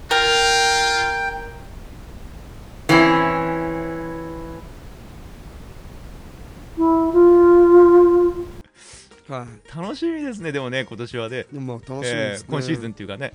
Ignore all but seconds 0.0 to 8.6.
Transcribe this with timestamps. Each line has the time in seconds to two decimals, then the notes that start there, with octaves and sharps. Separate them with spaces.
0.11 F4 A#4 G5
2.89 E3 C4 C#4 E4
6.77 E4
7.13 F4